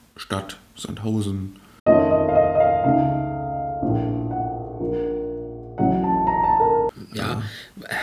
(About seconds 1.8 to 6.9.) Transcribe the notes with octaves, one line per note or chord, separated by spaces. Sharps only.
F2 D#3 A3 C#4 F4 D#5
D#5
F5
D#5
D#5
F5
C#2 C#3 A3 D#4 F5
A#1 A2 F3
F#5
A#1 A#2 F3 A#3
A1 A2 F#3 A3 C#4 F#5
A5
A#5
A5
A#4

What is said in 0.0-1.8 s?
Stadt, Sandhausen.